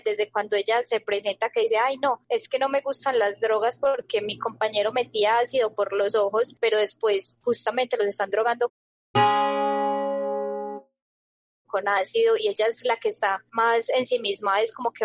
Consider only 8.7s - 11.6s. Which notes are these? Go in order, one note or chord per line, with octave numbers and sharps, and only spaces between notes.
G#3 C#4 G#4